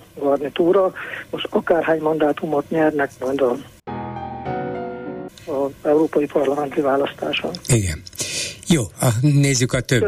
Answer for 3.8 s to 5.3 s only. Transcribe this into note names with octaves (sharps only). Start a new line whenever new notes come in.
E2 B2 G#3 G#5
G5
D#2 C#3 F#3 B3 F#5
F5
D3 F#3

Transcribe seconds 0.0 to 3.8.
garnitúra. Most akárhány mandátumot nyernek majd a,